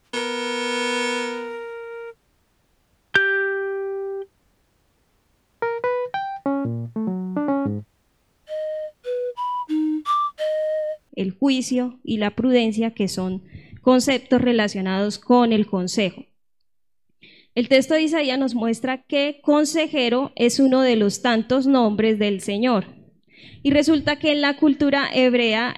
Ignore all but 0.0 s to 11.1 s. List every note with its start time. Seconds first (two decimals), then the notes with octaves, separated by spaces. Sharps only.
0.14 B3 A#4
3.15 G4 G6
5.62 A#4
5.84 B4
6.14 G5
6.46 C#4
6.65 A#2
6.96 A3
7.07 F#3
7.37 D4
7.48 C#4
7.66 G#2
8.49 D#5
9.05 B4
9.37 B5
9.69 D#4
10.07 D6
10.39 D#5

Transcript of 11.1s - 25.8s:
el juicio y la prudencia, que son conceptos relacionados con el consejo. El texto de Isaías nos muestra que consejero es uno de los tantos nombres del Señor. Y resulta que en la cultura hebrea